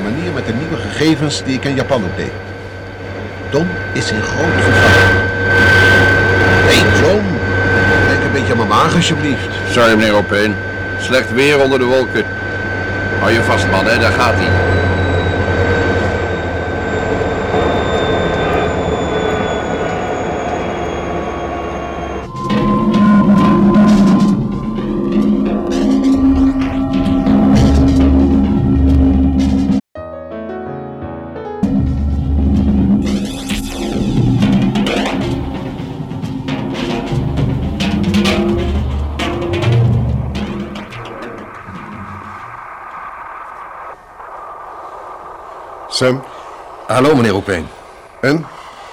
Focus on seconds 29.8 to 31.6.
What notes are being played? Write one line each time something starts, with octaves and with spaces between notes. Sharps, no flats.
E2 D#5
C#5
A3 E4
F#4
C#3
E2
B3 A4
G#4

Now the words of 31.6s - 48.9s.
Hallo, meneer Opeen. en?